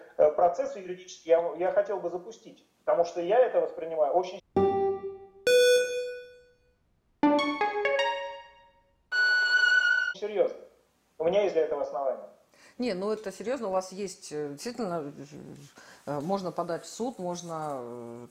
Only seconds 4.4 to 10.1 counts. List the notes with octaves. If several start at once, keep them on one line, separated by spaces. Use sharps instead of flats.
G4
B4
D4
C#6
G#4
C#5
A#5
F#6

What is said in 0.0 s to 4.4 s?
э, процессы юридические я, я хотел бы запустить. Потому что я это воспринимаю очень